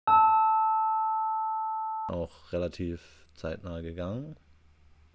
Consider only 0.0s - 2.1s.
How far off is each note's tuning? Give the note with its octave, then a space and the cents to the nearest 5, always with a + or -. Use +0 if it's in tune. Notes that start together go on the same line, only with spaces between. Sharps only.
A5 +0 E6 -20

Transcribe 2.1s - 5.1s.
auch relativ zeitnah gegangen.